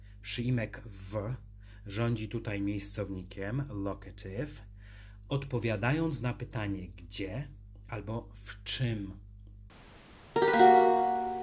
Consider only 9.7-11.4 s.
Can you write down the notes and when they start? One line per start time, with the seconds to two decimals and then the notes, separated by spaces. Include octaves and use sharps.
10.36 A#4
10.42 G4
10.48 B4
10.53 A#3
10.59 F#4